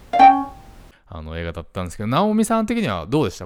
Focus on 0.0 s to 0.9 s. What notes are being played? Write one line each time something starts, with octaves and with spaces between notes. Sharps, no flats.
F5
C#4 G5